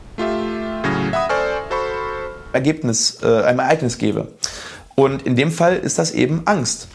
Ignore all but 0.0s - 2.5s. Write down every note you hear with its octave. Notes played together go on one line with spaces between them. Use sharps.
A3 F4 G4 E5
A2 C#3 F#3 C#4 G#6 A#6
E5 F#5 B5 D#6
A4 C5 D5 G#5 C#6 F6
F#4 A4 C5 B5 C#6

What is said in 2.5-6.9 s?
Ergebnis, äh, einem Ereignis gebe. Und in dem Fall ist das eben Angst.